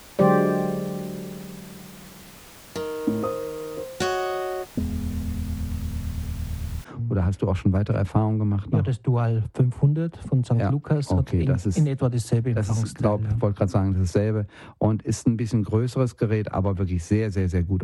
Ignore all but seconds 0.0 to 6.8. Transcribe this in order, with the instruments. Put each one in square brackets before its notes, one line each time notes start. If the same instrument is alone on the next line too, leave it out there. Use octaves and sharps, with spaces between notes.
[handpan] D3 F#3 G#3 G4 C5 D5
[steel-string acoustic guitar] D#3
[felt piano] A2
C5 D#6
C5
[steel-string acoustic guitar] F#4 C#5 D#5
[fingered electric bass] D1 E2 G#3 B3